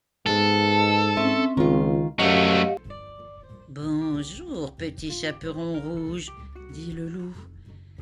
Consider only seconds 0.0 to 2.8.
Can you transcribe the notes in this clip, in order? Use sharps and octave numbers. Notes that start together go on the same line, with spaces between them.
G#2 G#3 B3 A4
A5
C4 C#4 E5
C#2 D#3 F4
F#2 F#3 A3 G4 D#5 F5 F#5